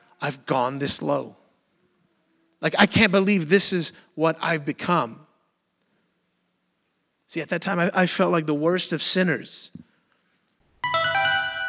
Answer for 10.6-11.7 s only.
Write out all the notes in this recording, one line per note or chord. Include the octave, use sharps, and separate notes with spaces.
B5
E5
F#6
G5
F#6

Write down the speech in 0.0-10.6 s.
I've gone this low. Like, I can't believe this is what I've become. See, at that time, I, I felt like the worst of sinners.